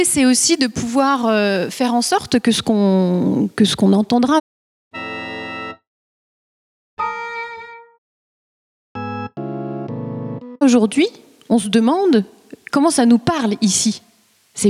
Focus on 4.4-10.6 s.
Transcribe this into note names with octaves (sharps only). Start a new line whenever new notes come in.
F2 A2 E5 A#5 E6
A#4 A5 A#5 D#6
G#2 B3 G#5 E6
C#3 G#3 E4 F4
A#2 C#3 E3 A3 B3
B3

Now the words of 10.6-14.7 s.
aujourd'hui, on se demande comment ça nous parle ici. C'est